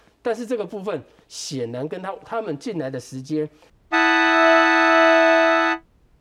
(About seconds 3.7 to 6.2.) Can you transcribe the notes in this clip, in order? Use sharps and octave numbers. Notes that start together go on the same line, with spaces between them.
E4 E5 F#5 A5 D#6